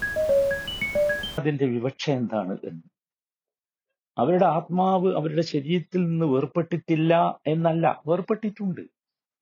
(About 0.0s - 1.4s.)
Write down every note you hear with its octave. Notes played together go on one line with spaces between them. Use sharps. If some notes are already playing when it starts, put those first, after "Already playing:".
G#6
D#5
C#5
G#6
F#7
C#7
D5
G#6
G7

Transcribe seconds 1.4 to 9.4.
അതിന്റെ വിവക്ഷ എന്താണ് എന്ന്. അവരുടെ ആത്മാവ് അവരുടെ ശരീരത്തിൽ നിന്ന് വേർപ്പെട്ടിട്ടില്ല എന്നല്ല വേർപ്പെട്ടിട്ടുണ്ട്.